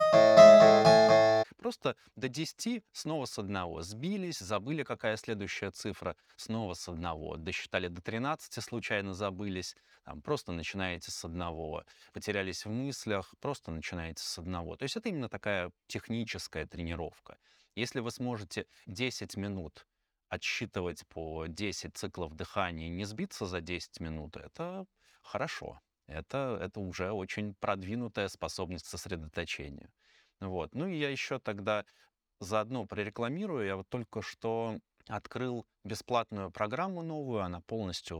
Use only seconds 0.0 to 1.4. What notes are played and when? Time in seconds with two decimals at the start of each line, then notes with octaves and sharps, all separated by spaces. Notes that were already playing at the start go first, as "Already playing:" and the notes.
Already playing: D#5
0.13 A2
0.37 G#3 E5
0.60 A2
0.85 A2 G#5
1.09 A2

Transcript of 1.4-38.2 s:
Просто до 10 снова с одного. Сбились, забыли, какая следующая цифра, снова с одного. Досчитали до 13, случайно забылись, там, просто начинаете с одного. Потерялись в мыслях, просто начинаете с одного. То есть это именно такая техническая тренировка. Если вы сможете 10 минут отсчитывать по 10 циклов дыхания и не сбиться за 10 минут, это хорошо это, это уже очень продвинутая способность к сосредоточению. Вот. Ну и я еще тогда заодно прорекламирую. Я вот только что открыл бесплатную программу новую, она полностью